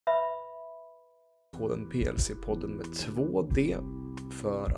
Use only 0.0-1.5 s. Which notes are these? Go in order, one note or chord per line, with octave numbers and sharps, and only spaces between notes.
B4 E5 B5